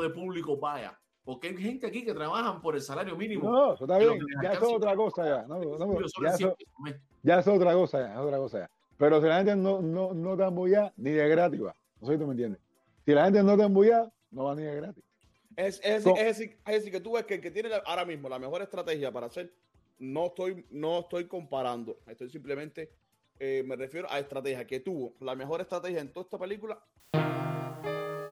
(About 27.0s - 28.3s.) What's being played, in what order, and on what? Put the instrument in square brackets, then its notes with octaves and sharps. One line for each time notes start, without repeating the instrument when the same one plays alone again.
[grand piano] C3 F4 [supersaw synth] D#3
[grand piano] G#4 D5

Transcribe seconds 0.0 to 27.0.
de público vaya. Porque hay gente aquí que trabajan por el salario mínimo. No, eso está bien. Ya es otra cosa ya. No, no, ya, las eso, 100 pesos al mes. ya es otra cosa ya, es otra cosa ya. Pero si la gente no, no, no te embulla, ni de gratis va. No sé si tú me entiendes. Si la gente no te embulla, no va ni de gratis. Es, es, decir, es, decir, es decir, que tú ves que el que tiene ahora mismo la mejor estrategia para hacer, no estoy, no estoy comparando, estoy simplemente, eh, me refiero a estrategia que tuvo. La mejor estrategia en toda esta película